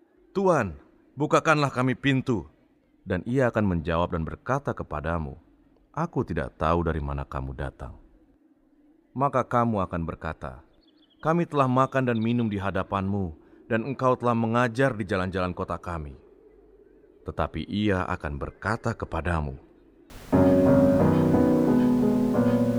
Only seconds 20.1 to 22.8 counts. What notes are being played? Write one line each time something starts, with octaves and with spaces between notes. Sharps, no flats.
G#1 F#2 C#3 F#3
G#1 F#2 C#3 F#3
F#2 D#3 F#3 B3
F#2 D#3 F#3 B3
B2 G#3 B3
B2 G#3 B3
A#2 F#3 B3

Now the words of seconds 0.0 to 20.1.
Tuan, bukakanlah kami pintu. Dan ia akan menjawab dan berkata kepadamu, Aku tidak tahu dari mana kamu datang. Maka kamu akan berkata, Kami telah makan dan minum di hadapanmu, dan engkau telah mengajar di jalan-jalan kota kami. Tetapi ia akan berkata kepadamu,